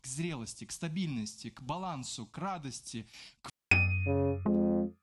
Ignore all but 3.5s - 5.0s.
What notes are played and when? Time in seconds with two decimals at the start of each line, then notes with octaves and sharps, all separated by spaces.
3.71 F#2 D#7
4.06 C#3
4.46 F2 G#3